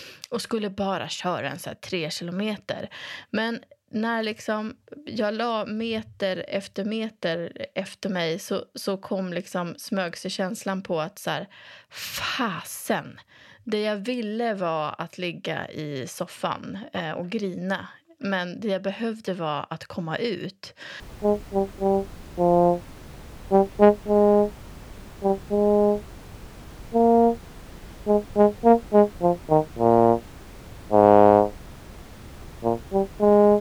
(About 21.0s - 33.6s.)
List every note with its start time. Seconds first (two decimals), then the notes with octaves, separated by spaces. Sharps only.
21.24 G#3
21.53 G3
21.81 G3
22.38 F3
23.52 G3
23.80 G#3
24.08 G#3
25.23 G3
25.51 G#3
26.94 A#3
28.07 G#3
28.37 G#3
28.64 A#3
28.93 G#3
29.22 F3
29.50 D#3
29.79 A#2
30.92 G#2
32.63 A#2
32.93 G3
33.21 G#3